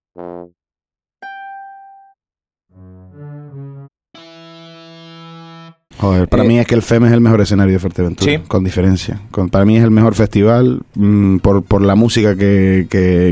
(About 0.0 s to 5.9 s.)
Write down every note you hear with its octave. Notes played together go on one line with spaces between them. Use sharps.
F2
G5
F#2
D3
C#3
E3 E4